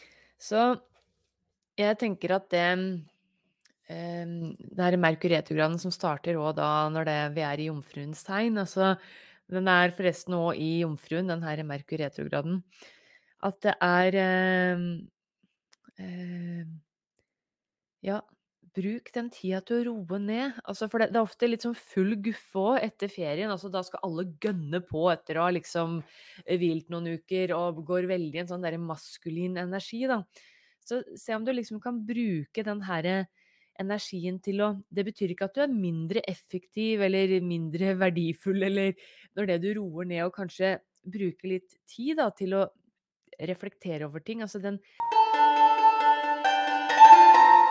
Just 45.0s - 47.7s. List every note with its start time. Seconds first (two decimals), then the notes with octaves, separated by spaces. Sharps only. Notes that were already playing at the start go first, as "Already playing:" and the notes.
Already playing: A#5
45.12 A4
45.34 D4
45.56 A4
45.78 A4
46.00 D4
46.23 D4
46.44 D4 G5
46.67 D4
46.89 D4 A#5
46.97 A5
47.04 G5
47.12 F4 A5
47.34 C4 A#5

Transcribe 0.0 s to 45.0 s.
Så jeg tenker at det Ehm, det er Merkur retrograden som starter òg da når det, vi er i jomfruens tegn. Altså, den er forresten òg i jomfruen, den her Merkur retrograden. At det er eh, eh, Ja, bruk den tida til å roe ned. Altså, for det, det, er ofte litt sånn full guffe òg etter ferien. Altså, da skal alle gønne på etter å ha liksom hvilt noen uker og går veldig en sånn der maskulin energi, da. Så se om du liksom kan bruke den herre energien til å Det betyr ikke at du er mindre effektiv eller mindre verdifull, eller når det du roer ned og kanskje bruker litt tid da, til å reflektere over ting. Altså den,